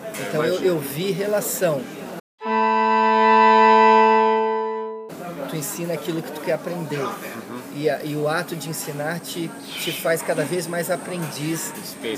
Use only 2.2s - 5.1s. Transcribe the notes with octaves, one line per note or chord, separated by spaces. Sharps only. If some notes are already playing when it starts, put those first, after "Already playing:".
A3 B5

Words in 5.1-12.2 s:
Tu ensina aquilo que tu quer aprender. E, a- e o ato de ensinar te, te faz cada vez mais aprendiz, Espelho.